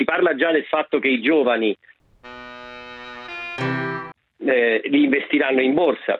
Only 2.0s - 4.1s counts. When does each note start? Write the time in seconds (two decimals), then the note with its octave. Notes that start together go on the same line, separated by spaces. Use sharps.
2.24 B2
3.28 F4
3.58 C3 E3 G4